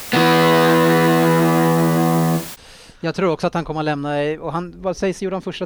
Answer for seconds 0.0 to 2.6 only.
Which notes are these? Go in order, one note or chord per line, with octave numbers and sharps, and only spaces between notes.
E3 B3